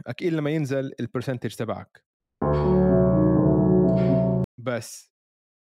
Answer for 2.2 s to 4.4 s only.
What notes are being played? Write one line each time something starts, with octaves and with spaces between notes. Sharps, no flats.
D2
F#3
C3
D#3
D2
F#3
C3
C3